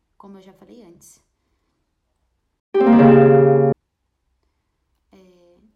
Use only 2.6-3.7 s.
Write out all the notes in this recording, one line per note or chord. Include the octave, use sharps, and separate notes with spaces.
G4
C4
A#3
D#3
C#3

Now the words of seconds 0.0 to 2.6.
Como eu já falei antes.